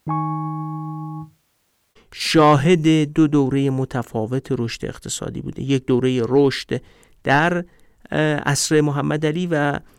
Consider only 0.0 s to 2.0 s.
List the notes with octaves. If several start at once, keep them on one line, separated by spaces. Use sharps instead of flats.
D#3 D#4 G#5 C#6